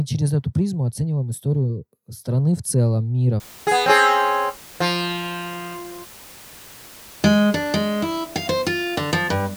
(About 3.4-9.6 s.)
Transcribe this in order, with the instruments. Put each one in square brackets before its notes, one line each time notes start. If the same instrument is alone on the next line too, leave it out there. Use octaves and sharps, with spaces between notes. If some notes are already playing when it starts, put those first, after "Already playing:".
[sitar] B3 G#4
C4 C#4 G#4
F3
[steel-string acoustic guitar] G#3
D4
G#3
E4
F5
C5
F4
D3
F3
G2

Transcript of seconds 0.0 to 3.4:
через эту призму оцениваем историю страны в целом, мира